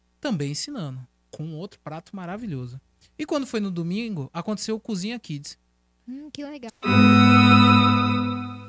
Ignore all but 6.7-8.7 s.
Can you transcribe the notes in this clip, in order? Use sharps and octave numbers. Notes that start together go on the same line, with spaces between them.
G#2 B3 D#6 E6